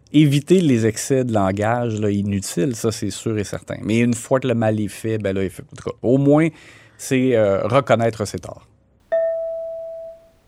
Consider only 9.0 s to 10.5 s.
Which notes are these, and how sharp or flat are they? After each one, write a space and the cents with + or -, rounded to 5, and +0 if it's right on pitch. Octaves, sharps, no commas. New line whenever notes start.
E5 -5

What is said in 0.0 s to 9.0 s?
éviter les excès de langage là, inutiles, ça, c'est sûr et certain. Mais une fois que le mal est fait, ben là, il fait- en tout cas, au moins, c'est euh, reconnaître ses torts.